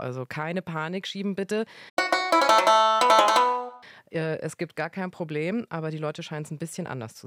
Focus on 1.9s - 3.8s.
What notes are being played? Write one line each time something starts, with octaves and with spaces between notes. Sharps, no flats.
F#4
F#4
E4
C#4
A3
F#3
A3
B3
A3
G#3
A3
B3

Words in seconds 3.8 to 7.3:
Äh, es gibt gar kein Problem, aber die Leute scheinen es ein bisschen anders zu